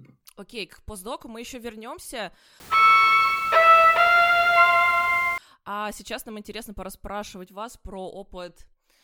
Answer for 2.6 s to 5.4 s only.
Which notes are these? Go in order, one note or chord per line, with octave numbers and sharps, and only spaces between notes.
C#6 E6
E5
F5
C6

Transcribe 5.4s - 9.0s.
а сейчас нам интересно пораспрашивать вас про опыт